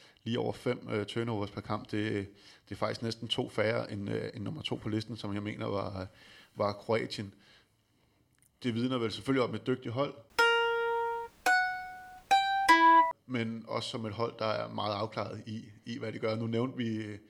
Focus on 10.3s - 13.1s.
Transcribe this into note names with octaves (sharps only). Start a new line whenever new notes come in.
A#4
F#5
G5
E4